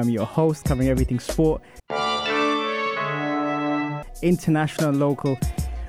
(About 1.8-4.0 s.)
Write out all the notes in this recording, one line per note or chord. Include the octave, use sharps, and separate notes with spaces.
D2 B5 D6 F6
A3 D4 A4 E5 A5 D6
C#5
D3 G#3 E5